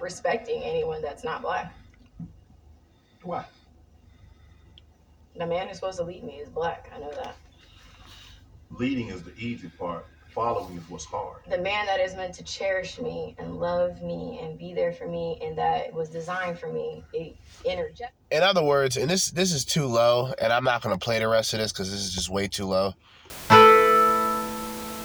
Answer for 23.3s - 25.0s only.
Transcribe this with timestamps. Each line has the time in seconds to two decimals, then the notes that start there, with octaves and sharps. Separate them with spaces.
23.50 A3 E4 A4 B4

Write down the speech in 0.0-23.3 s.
respecting anyone that's not black. Why? The man who's supposed to lead me is black. I know that. Leading is the easy part. Following is what's hard. The man that is meant to cherish me and love me and be there for me and that was designed for me, it interject. in other words and this this is too low and i'm not going to play the rest of this because this is just way too low